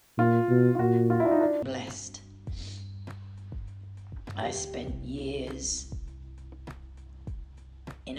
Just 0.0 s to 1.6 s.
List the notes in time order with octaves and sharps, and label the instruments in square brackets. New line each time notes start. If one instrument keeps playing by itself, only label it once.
[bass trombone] A#2 [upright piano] F4
[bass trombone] B2
[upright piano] F4
[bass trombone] A#2 [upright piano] F#4
[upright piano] F4
E4
D4
D#4
D4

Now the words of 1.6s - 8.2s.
blessed. I spent years in